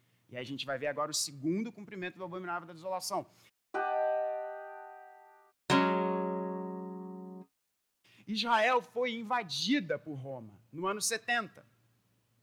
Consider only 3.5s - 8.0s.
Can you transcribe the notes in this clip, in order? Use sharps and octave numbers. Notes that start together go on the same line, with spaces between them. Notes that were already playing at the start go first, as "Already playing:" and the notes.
G4 D#5 F#5 A5
F#3 G#3 C#4